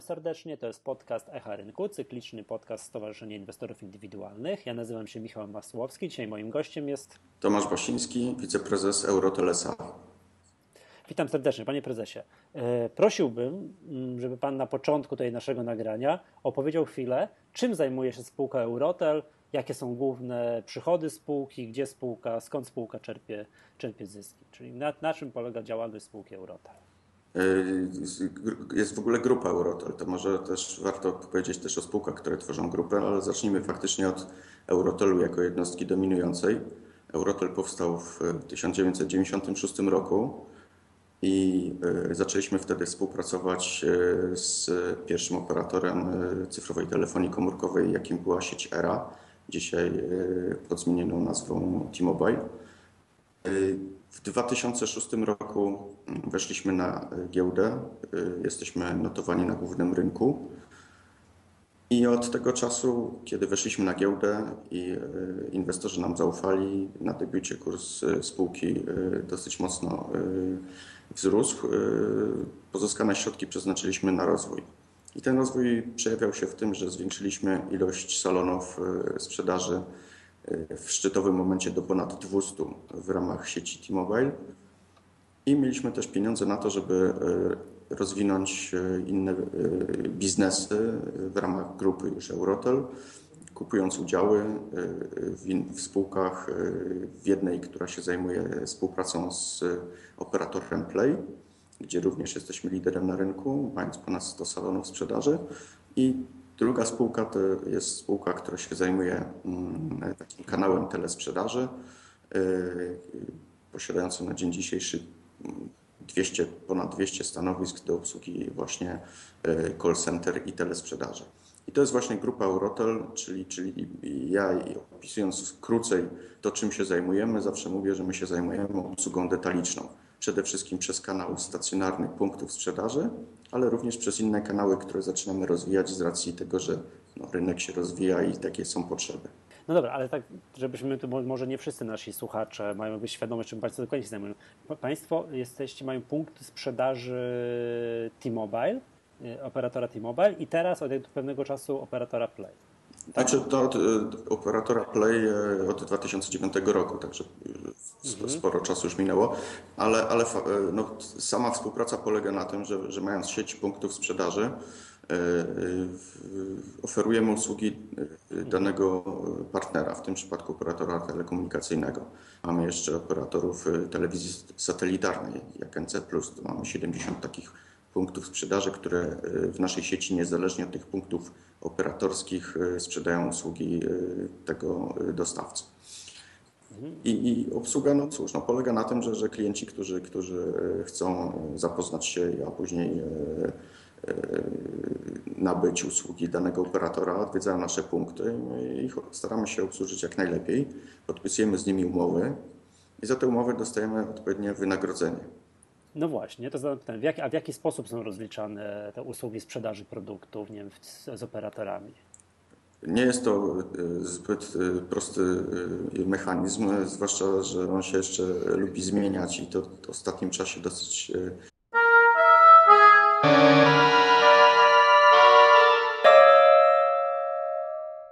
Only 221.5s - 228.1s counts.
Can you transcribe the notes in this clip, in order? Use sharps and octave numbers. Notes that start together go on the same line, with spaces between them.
A#4
E5
G#4
D3 C#4 A#4 D5 F#5 G#5
B5 F6
D5
D5
A#4 F#5 C#6
A4 A#4 A5
C#5 D#5 F5 D6 E6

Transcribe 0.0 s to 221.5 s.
serdecznie, to jest podcast Echa Rynku, cykliczny podcast Stowarzyszenia Inwestorów Indywidualnych. Ja nazywam się Michał Masłowski, dzisiaj moim gościem jest... Tomasz Basiński, wiceprezes Eurotelesa. Witam serdecznie, panie prezesie. E, prosiłbym, mm, żeby pan na początku tej naszego nagrania opowiedział chwilę, czym zajmuje się spółka Eurotel, jakie są główne przychody spółki, gdzie spółka, skąd spółka czerpie, czerpie zyski, czyli na, na czym polega działalność spółki Eurotel. E, jest w ogóle grupa Eurotel, to może też warto powiedzieć też o spółkach, które tworzą grupę, ale zacznijmy faktycznie od Eurotelu jako jednostki dominującej. Eurotel powstał w 1996 roku i e, zaczęliśmy wtedy współpracować e, z pierwszym operatorem cyfrowej telefonii komórkowej, jakim była sieć ERA, dzisiaj pod zmienioną nazwą T-Mobile. W 2006 roku weszliśmy na giełdę. Jesteśmy notowani na głównym rynku. I od tego czasu, kiedy weszliśmy na giełdę i e, inwestorzy nam zaufali, na debiucie kurs e, spółki e, dosyć mocno wzrósł. Pozyskane środki przeznaczyliśmy na rozwój. I ten rozwój przejawiał się w tym, że zwiększyliśmy ilość salonów sprzedaży w szczytowym momencie do ponad 200 w ramach sieci T-Mobile. I mieliśmy też pieniądze na to, żeby e, rozwinąć e, inne biznesy w ramach grupy już Eurotel, kupując udziały w, spółkach, w jednej, która się zajmuje współpracą z operatorem Play, gdzie również jesteśmy liderem na rynku, mając ponad 100 salonów sprzedaży i Druga spółka to jest spółka, która się zajmuje mm, takim kanałem telesprzedaży, y, posiadającym na dzień dzisiejszy 200, ponad 200 stanowisk do obsługi właśnie y, call center i telesprzedaży. I to jest właśnie grupa Eurotel, czyli, czyli ja opisując krócej to, czym się zajmujemy, zawsze mówię, że my się zajmujemy obsługą detaliczną przede wszystkim przez kanał stacjonarnych punktów sprzedaży, ale również przez inne kanały, które zaczynamy rozwijać z racji tego, że no, rynek się rozwija i takie są potrzeby. No dobra, ale tak, żebyśmy tu, może nie wszyscy nasi słuchacze mają być świadomi, czym Państwo dokładnie się zajmują. Państwo jesteście, mają punkty sprzedaży T-Mobile, y, operatora T-Mobile i teraz od pewnego czasu operatora Play. Znaczy to od, operatora Play e, od 2009 roku, także mhm. sporo czasu już minęło, ale, ale e, no, sama współpraca polega na tym, że, że mając sieć punktów sprzedaży, oferujemy usługi danego partnera, w tym przypadku operatora telekomunikacyjnego. Mamy jeszcze operatorów telewizji satelitarnej, jak NC+, to mamy 70 takich punktów sprzedaży, które e, w naszej sieci, niezależnie od tych punktów operatorskich, e, sprzedają usługi e, tego dostawcy. I, I, obsługa, no cóż, no, polega na tym, że, że klienci, którzy, którzy chcą zapoznać się, a później nabyć usługi danego operatora, odwiedzają nasze punkty i staramy się obsłużyć jak najlepiej. Podpisujemy z nimi umowy i za te umowy dostajemy odpowiednie wynagrodzenie. No właśnie, to zapytam, w jaki, a w jaki sposób są rozliczane te usługi sprzedaży produktów nie wiem, z, z operatorami? Nie jest to e, zbyt e, prosty e, mechanizm, zwłaszcza, że on się jeszcze lubi zmieniać i to w ostatnim czasie dosyć